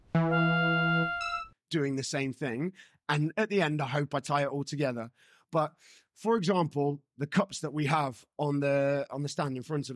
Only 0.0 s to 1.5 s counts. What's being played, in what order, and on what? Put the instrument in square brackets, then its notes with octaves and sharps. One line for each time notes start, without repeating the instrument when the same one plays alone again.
[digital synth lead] E3
[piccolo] F5
[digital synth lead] E6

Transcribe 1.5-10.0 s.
doing the same thing. And at the end, I hope I tie it all together. But for example, the cups that we have on the, on the stand in front of